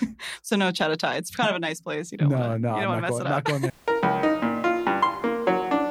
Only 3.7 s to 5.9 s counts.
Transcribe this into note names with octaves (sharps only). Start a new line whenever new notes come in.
A#4
C#2
D#4
A#2
F4
G2
C6
A#3
F#3
D4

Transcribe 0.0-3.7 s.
so no Chata Thai. It's kind of a nice place. You don't no, wanna, no, you I'm don't not mess going, it not going there